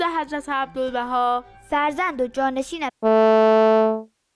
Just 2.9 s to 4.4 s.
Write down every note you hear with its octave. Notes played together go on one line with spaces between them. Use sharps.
A3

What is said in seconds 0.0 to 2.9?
حضرت عبدالبها فرزند و جانشین